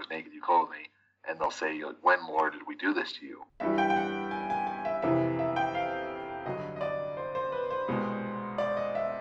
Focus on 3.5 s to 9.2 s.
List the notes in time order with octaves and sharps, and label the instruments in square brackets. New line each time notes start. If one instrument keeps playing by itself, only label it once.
[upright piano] G2 E3 G3 E5
G5
G5
F#5
G#5
G#5
G#5
E5
F2 C3 E3 E5
E5
G5
F5
G2 D3 F#3 D#5
D#5
D5
C5
C5
B4
C5
C2 B2 G#3
D5
D#5
E5